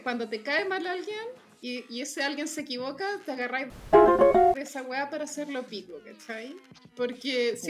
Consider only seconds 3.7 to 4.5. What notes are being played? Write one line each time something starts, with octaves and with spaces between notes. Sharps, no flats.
E4 F4 G#4 E5
F4 C5
F4 G#4 C#5
F#4 F5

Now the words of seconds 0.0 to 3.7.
cuando te cae mal alguien y, y ese alguien se equivoca, te agarráis